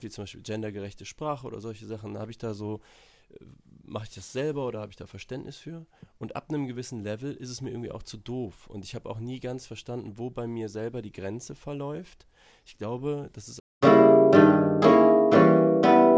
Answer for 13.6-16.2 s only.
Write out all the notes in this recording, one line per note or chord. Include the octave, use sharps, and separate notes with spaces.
C#3 G3 A#3 E4
G2 D#3 G3
A#3 C#4 E4 G#4
E3 G3 A#3 C#4
G3 B3 E4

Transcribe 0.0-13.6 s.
wie zum Beispiel gendergerechte Sprache oder solche Sachen, habe ich da so, äh, mache ich das selber oder habe ich da Verständnis für? Und ab einem gewissen Level ist es mir irgendwie auch zu doof. Und ich habe auch nie ganz verstanden, wo bei mir selber die Grenze verläuft. Ich glaube, das ist